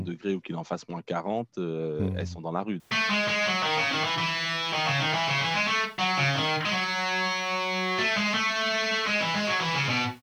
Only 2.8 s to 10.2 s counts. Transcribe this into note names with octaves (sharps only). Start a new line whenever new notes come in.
A3
G#3
G#3
F#3
D#3
C#3
D#3
E3
E3
D#3
C#3
D#3
E3
C#3
E3
G#3
A3
F#3
C#3
D#3
G#3
F#3
A3
G#3
A3
G#3
E3
G#3
F#3
E3
C#3
B2